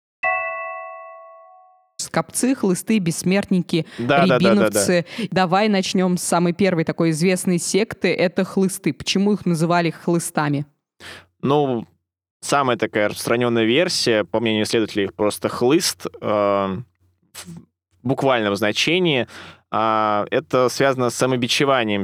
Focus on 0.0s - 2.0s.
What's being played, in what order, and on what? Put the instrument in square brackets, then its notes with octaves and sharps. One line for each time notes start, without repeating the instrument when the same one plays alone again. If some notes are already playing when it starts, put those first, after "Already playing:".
[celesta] E5 F#5 C#6 B6 E7